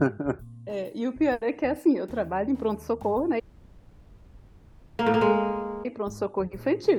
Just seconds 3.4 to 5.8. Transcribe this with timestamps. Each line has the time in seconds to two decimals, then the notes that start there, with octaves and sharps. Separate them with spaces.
4.99 A#3
5.06 A2
5.14 A#3
5.21 G#3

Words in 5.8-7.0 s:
E pronto-socorro infantil.